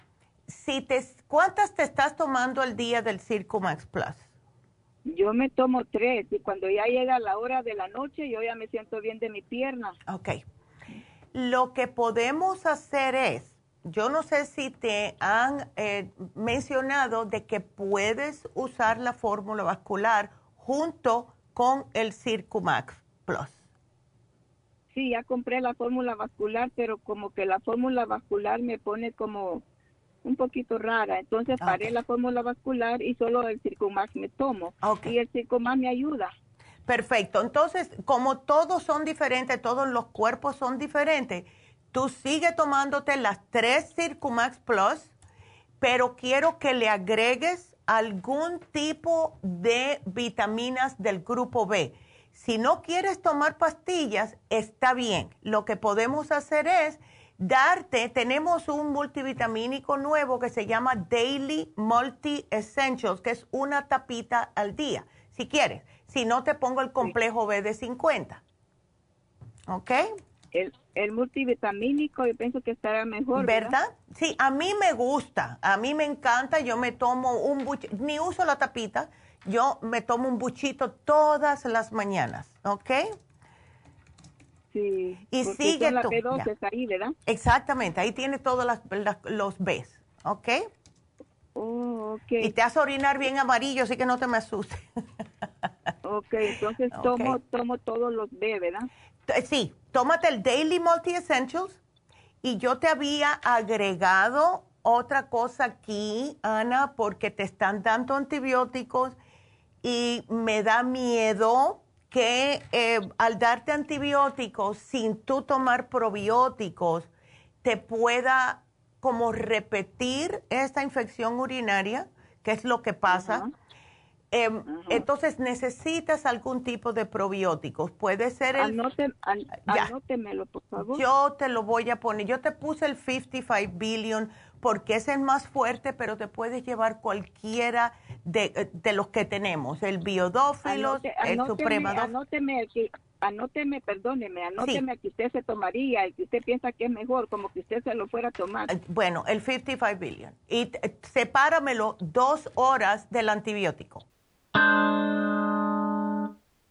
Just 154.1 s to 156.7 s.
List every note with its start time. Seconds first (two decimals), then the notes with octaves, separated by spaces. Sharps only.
154.55 G#3 D4 C5 G6